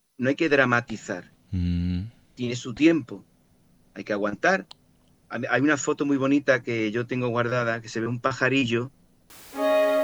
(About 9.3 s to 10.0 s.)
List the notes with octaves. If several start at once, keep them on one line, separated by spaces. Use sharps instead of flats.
C#4 G#4 D#5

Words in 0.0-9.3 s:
no hay que dramatizar. Mm. Tiene su tiempo. Hay que aguantar. Hay una foto muy bonita que yo tengo guardada, que se ve un pajarillo